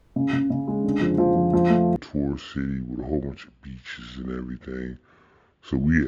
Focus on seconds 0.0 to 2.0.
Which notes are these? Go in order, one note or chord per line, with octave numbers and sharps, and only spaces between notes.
C#3
C#3
C#3
G#3
D3
F2
F3
F2
F3
A3